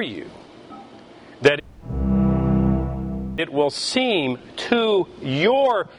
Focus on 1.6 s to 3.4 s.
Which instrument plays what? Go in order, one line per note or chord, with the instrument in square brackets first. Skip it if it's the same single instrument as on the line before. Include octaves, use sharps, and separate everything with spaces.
[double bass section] C2 E3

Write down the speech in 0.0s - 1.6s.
you that